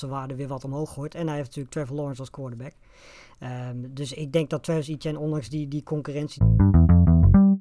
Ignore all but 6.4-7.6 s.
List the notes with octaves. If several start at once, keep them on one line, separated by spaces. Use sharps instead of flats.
A1
G2
E2
F2
E2
F#1
G3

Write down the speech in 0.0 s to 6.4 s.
zijn waarde weer wat omhoog gooit. En hij heeft natuurlijk Trevor Lawrence als quarterback. Ehm, dus ik denk dat Travis Etienne, ondanks die, die concurrentie